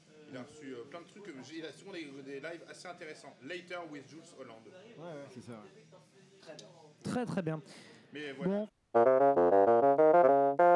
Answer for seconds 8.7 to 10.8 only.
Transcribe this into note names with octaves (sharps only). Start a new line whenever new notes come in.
A#2
C3
C#3
F2
G2
A#2
C#3
D#3
F3
C3
C#3
F3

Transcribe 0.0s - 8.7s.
il a reçu euh, plein de trucs. Il a souvent des, des lives assez intéressants. Later with Jules Hollande. Ouais, ouais. C'est ça. ouais. Très très bien. Mais voilà, il Bon.